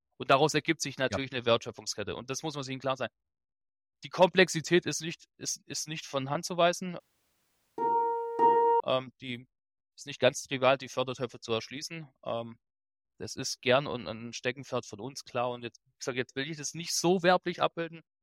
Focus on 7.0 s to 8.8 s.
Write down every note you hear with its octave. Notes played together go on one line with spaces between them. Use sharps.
A#4
A#4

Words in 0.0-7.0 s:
Und daraus ergibt sich natürlich ja. eine Wertschöpfungskette. Und das muss man sich klar sein. Die Komplexität ist nicht, ist, ist nicht von Hand zu weisen.